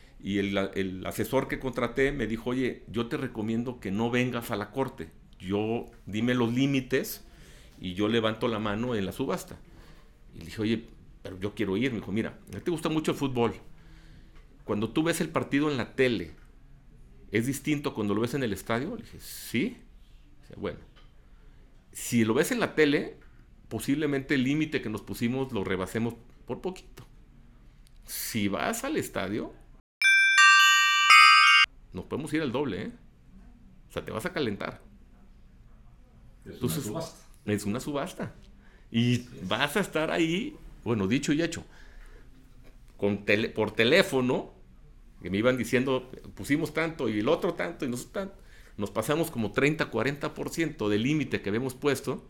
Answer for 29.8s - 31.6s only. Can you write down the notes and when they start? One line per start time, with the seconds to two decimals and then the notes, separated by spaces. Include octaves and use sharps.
30.02 G6 D7
30.38 D6 G6 A#6 F7
30.60 F#7
31.10 D#6 E6 C7 C#7 D#7
31.43 F6 F7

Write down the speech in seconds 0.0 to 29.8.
y el, asesor que contraté me dijo, oye, yo te recomiendo que no vengas a la corte, yo dime los límites y yo levanto la mano en la subasta. Y le dije, oye, pero yo quiero ir. Me dijo, mira, a te gusta mucho el fútbol. Cuando tú ves el partido en la tele, ¿Es distinto cuando lo ves en el estadio? Le dije, sí. Bueno, si lo ves en la tele, posiblemente el límite que nos pusimos lo rebasemos por poquito. Si vas al estadio,